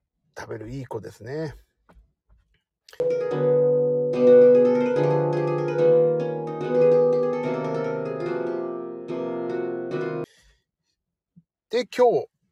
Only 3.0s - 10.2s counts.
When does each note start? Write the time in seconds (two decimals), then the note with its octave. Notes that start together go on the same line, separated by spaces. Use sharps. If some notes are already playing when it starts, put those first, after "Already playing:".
Already playing: C#3 E3
3.10 A#4
3.21 G#4
3.31 D3 F#3 B3
4.13 B2 G3 B3 G4
4.27 F#4
4.41 G4
4.55 G#4
4.65 A4
4.75 A#4
4.80 C5
4.86 B4
4.96 D3 F3 A3 G#4
5.03 G4
5.10 G#4
5.33 G4 G#4
5.47 G#4
5.58 A#4
5.68 B4
5.78 D#3 G3 A#3 F4
6.20 C#4
6.47 D#4
6.61 D#3 G#3 B3 F#4
6.75 G4
6.81 G#4
6.92 G4
7.13 G4
7.23 G#4
7.33 A4
7.43 C3 D#3 F#3 A#3 A#4
7.54 A4
7.64 A#4
7.74 A4
7.84 A#4
8.05 G#4
8.20 F4
8.26 C3 F3 A#3 F#4
8.47 G4
9.08 C3 F3 A#3
9.50 F#4
9.91 C3 D#3 G3 F#4
10.01 F4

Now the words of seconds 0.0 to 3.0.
食べるいい子ですね。